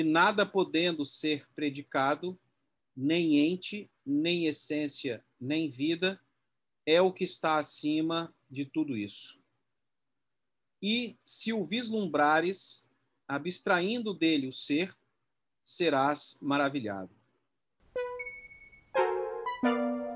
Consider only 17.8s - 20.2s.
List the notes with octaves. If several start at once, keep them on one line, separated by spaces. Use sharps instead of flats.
B4
C#7
F#4 A4 A#4 C5 G#5
B5
B3 A#4 D5 F5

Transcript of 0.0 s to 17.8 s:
nada podendo ser predicado, nem ente, nem essência, nem vida, é o que está acima de tudo isso. E se o vislumbrares, abstraindo dele o ser, serás maravilhado.